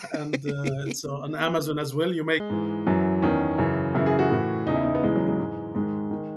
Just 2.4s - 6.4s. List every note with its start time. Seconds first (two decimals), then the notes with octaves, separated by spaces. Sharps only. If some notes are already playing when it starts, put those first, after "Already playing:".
Already playing: G#3
2.50 G#2 E3
2.87 F#2 E3 F#3
3.22 E2 D#3 C#4
3.58 F#2 C#3 E3
3.95 F#2 C#3 E3 E4
4.06 G#4
4.19 F#4
4.31 A2 E3
4.67 E2 C#3 E3 D#4
4.76 E4
4.85 D#4
4.95 B3
5.03 E2 C#3 E3 G#3
5.15 F#3
5.27 G#3
5.40 G#2 E3
5.75 G#2 D#3 G#3
6.11 D#3